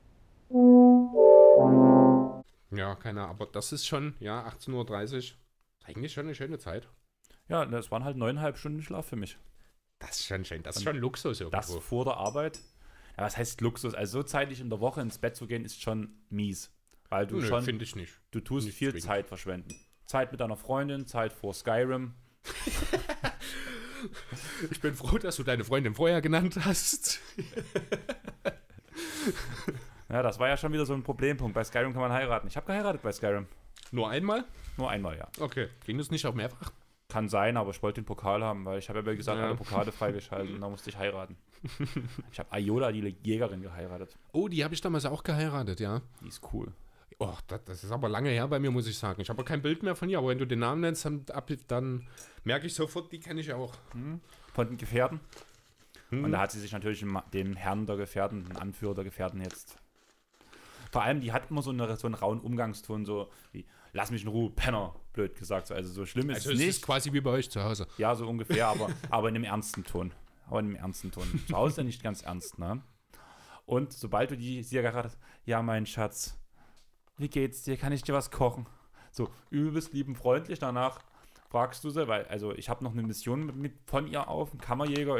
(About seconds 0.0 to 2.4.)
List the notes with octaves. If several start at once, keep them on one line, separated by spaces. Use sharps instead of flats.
B3
G4 A4 C5 D5
C#2 C3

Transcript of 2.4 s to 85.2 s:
ja, keine Ahnung. Aber das ist schon, ja, 18.30 Uhr, eigentlich schon eine schöne Zeit. Ja, das waren halt neuneinhalb Stunden Schlaf für mich. Das ist schon schön. Das ist schon Luxus irgendwo. Das vor der Arbeit ja, was heißt Luxus? Also so zeitig in der Woche ins Bett zu gehen, ist schon mies. Weil du Nö, schon. finde ich nicht. Du tust nicht viel zwingend. Zeit verschwenden. Zeit mit deiner Freundin, Zeit vor Skyrim. ich bin froh, dass du deine Freundin vorher genannt hast. ja, das war ja schon wieder so ein Problempunkt. Bei Skyrim kann man heiraten. Ich habe geheiratet bei Skyrim. Nur einmal? Nur einmal, ja. Okay. Ging das nicht auch mehrfach? Kann sein, aber ich wollte den Pokal haben, weil ich habe ja wie gesagt ja. alle Pokale freigeschaltet und da musste ich heiraten. ich habe Ayoda, die Jägerin, geheiratet. Oh, die habe ich damals auch geheiratet, ja. Die ist cool. Oh, das, das, ist aber lange her bei mir, muss ich sagen. Ich habe kein Bild mehr von ihr, aber wenn du den Namen nennst, dann, dann merke ich sofort, die kenne ich auch. Hm. Von den Gefährten. Hm. Und da hat sie sich natürlich dem Herrn der Gefährten, dem Anführer der Gefährten jetzt. Vor allem, die hat immer so, eine, so einen rauen Umgangston, so wie, lass mich in Ruhe, Penner, blöd gesagt. Also so schlimm ist also es nicht. ist quasi wie bei euch zu Hause. Ja, so ungefähr, aber, aber in einem ernsten Ton. Aber in einem ernsten Ton. Zu Hause nicht ganz ernst, ne? Und sobald du die sie gerade hast, ja, mein Schatz, wie geht's dir? Kann ich dir was kochen? So, übelst lieben freundlich. Danach fragst du sie, weil, also ich habe noch eine Mission mit, mit, von ihr auf, ein Kammerjäger.